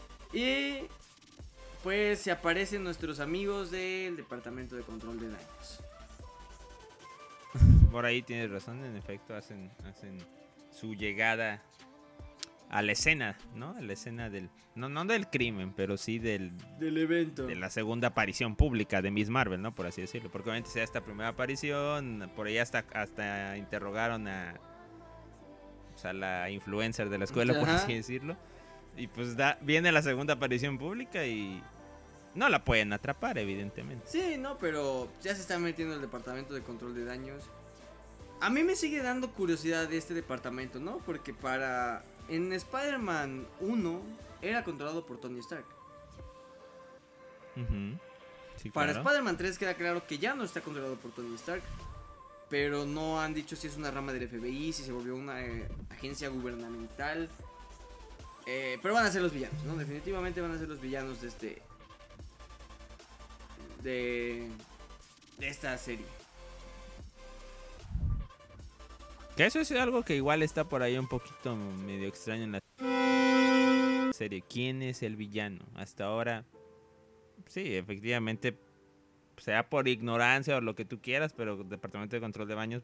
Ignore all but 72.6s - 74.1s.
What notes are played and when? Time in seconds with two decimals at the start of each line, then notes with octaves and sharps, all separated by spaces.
72.83 C4 B4